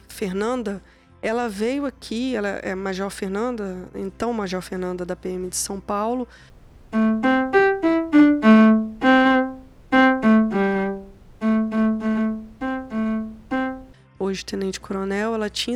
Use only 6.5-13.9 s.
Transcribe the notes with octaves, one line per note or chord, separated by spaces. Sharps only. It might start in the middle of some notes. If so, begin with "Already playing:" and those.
A3
C4
G4
E4
D4
A3
C4
C4
A3
G3
A3
A3
A3
C4
A3
C4